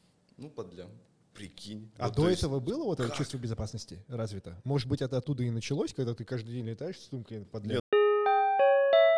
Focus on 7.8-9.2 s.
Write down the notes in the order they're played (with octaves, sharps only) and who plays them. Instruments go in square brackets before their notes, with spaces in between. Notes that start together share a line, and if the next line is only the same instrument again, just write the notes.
[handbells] G#4
G5
C#5
E5